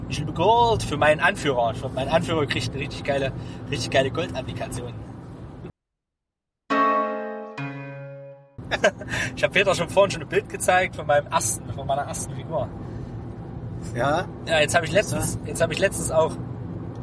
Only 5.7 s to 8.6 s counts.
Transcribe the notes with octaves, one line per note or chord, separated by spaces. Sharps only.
A3 C#4 A4 C5 D#5
C#3